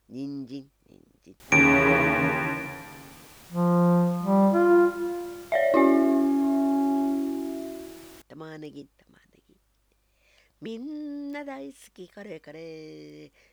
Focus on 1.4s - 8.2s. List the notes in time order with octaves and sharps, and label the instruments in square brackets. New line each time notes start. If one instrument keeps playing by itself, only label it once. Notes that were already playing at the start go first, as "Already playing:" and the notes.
[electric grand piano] D#2 [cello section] C#3 E3 [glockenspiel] D7
[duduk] F3
G3
F4
[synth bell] C#5 D5 E5
[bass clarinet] C#4 [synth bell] E4 F#4 E5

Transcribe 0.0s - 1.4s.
人参人参。